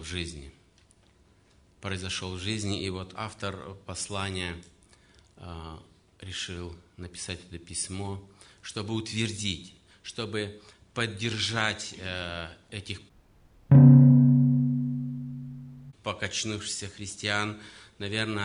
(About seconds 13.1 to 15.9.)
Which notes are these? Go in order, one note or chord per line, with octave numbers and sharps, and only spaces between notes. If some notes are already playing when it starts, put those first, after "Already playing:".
C#3 B3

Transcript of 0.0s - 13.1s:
жизни. Произошел в жизни, и вот автор послания э, решил написать это письмо, чтобы утвердить, чтобы поддержать э, этих